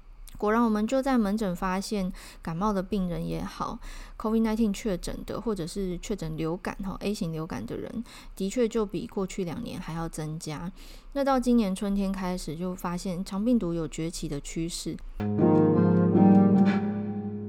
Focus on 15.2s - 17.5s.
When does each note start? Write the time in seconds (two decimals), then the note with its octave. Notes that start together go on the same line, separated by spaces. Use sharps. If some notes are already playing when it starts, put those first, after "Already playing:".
Already playing: G#2
15.38 D#3 F3 A#3 D#4
15.76 G#2 F3
16.15 F3 G3 A#3 D#4
16.54 G#2 G3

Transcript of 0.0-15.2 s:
果然，我们就在门诊发现，感冒的病人也好，COVID-19 确诊的，或者是确诊流感哈 A 型流感的人，的确就比过去两年还要增加。那到今年春天开始，就发现肠病毒有崛起的趋势。